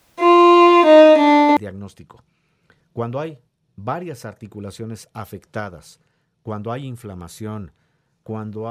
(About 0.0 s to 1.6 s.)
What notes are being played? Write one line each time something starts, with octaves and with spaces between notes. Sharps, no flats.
F4
D#4
D4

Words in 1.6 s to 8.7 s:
diagnóstico. Cuando hay varias articulaciones afectadas, cuando hay inflamación, cuando